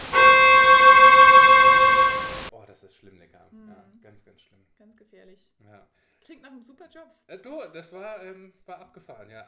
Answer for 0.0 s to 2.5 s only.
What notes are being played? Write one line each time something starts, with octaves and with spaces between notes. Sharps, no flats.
C5 C#6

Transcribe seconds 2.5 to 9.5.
Oh, das ist schlimm lecker. Mhm. Ja, ganz, ganz schlimm. Ganz gefährlich. Ja. Klingt nach einem super Job. Äh, Du, das war, ähm, war abgefahren, ja.